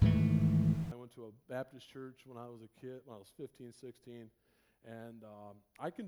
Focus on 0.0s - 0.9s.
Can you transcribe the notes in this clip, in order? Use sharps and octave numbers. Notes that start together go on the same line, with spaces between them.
G#2 D#3 E3 A3